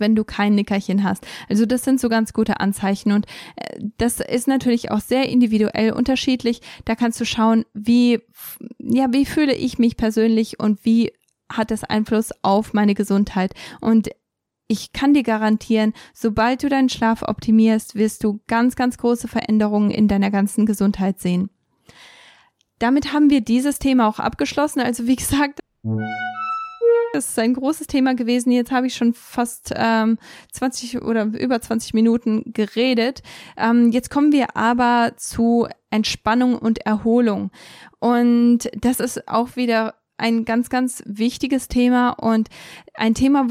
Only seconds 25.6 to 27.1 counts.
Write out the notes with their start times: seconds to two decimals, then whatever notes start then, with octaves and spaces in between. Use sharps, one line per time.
25.84 A2
25.98 F#5
26.33 E6
26.81 A#4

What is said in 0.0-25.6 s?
wenn du kein Nickerchen hast. Also das sind so ganz gute Anzeichen und äh, das ist natürlich auch sehr individuell unterschiedlich. Da kannst du schauen, wie ja, wie fühle ich mich persönlich und wie hat das Einfluss auf meine Gesundheit und ich kann dir garantieren, sobald du deinen Schlaf optimierst, wirst du ganz, ganz große Veränderungen in deiner ganzen Gesundheit sehen. Damit haben wir dieses Thema auch abgeschlossen. Also wie gesagt,